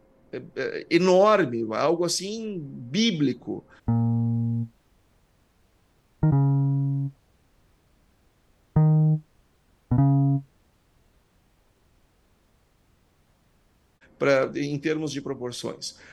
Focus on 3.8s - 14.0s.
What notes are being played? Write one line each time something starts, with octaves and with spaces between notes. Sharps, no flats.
A#2
D#3
C#3
D#3
B2
C#3